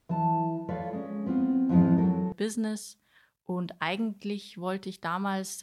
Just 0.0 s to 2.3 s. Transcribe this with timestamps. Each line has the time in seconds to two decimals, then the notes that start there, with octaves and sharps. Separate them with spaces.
0.09 E3 A5
0.68 F4 A4 B4 C#5 D5 F5
0.93 G#3 C#4
1.26 B3 C4 F4
1.69 F2 G#2 E3 F3 G#3
1.98 F#3 A4 A#4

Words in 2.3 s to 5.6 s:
Business. Und eigentlich wollte ich damals